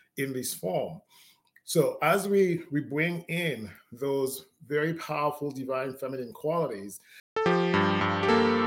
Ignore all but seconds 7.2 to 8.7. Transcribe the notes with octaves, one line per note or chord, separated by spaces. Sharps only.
A4
F3 G4
G2
G2
G4
A#3 A4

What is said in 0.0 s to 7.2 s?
in this form. So as we we bring in those very powerful divine feminine qualities,